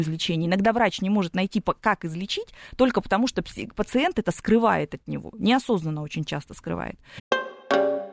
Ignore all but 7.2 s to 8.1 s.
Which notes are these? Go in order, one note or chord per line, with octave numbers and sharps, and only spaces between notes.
C5
C#3 G3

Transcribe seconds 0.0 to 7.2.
излечения. Иногда врач не может найти, как излечить, только потому что пациент это скрывает от него, неосознанно очень часто скрывает.